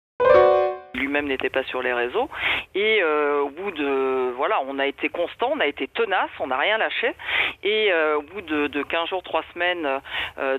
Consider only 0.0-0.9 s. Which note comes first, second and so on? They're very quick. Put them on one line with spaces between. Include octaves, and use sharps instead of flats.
B4 C5 D5 F#4